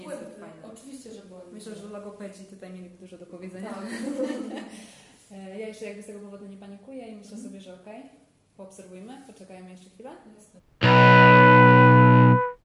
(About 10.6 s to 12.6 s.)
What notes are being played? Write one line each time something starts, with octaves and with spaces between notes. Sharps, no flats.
B1 B4